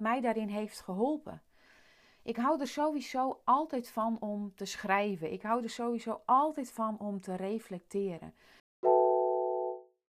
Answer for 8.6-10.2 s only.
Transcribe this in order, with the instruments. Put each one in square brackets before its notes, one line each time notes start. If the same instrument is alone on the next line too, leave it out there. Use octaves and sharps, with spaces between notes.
[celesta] F#4 A4 B4 E5 G5 A5